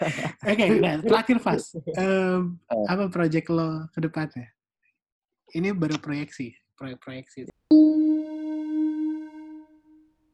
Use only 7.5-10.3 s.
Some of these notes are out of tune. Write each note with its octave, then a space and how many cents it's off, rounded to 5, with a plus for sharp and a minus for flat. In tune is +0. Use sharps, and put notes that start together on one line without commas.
D#4 -10